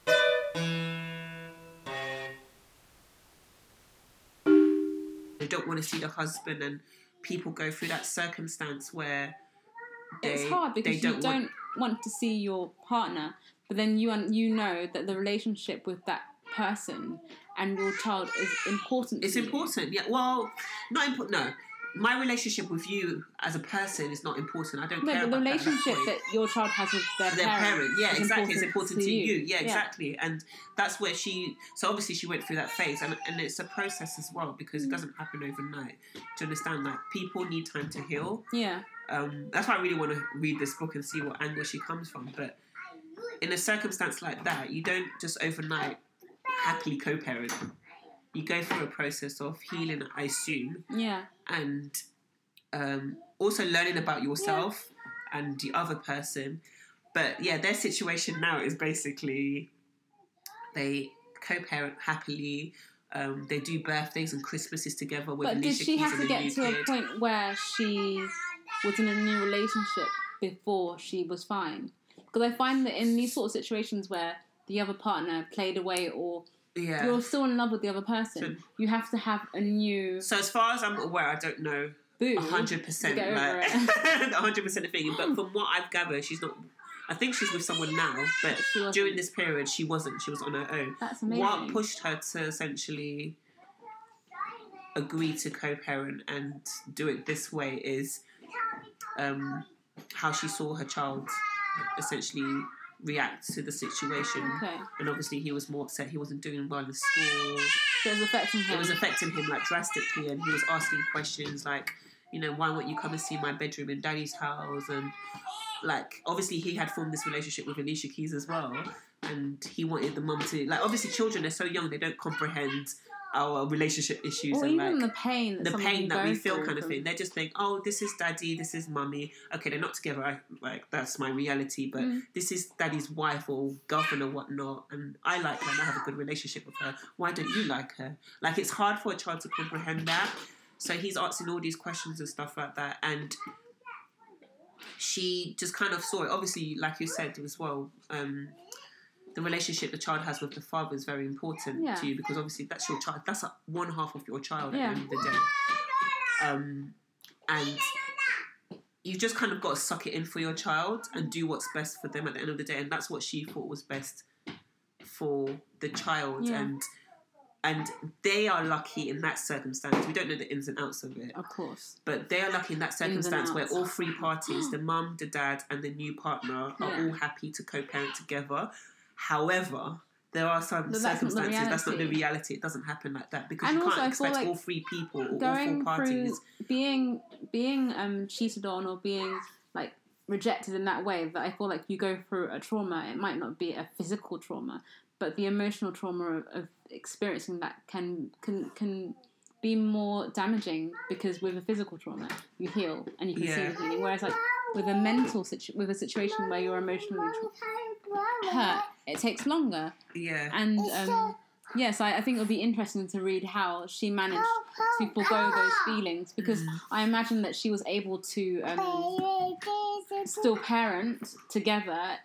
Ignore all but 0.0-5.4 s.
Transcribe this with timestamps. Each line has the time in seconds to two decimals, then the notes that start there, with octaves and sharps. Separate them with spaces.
0.07 B4 D5 D#5
0.55 E3
1.86 C3
4.46 D#4 G4